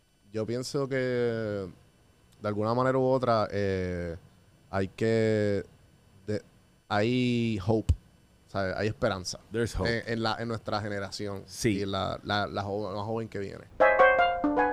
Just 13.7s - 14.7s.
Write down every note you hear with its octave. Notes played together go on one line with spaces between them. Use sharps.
C5 C#5 D#5 E5 G#5
C5 C#5 F#5 C#6 D6
F5
D4
B4 F#5 G#5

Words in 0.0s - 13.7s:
yo pienso que de alguna manera u otra eh, hay que... hay hope, ¿sabes? Hay esperanza en, en la, en nuestra generación Sí. y la, la, la, joven, la joven que viene.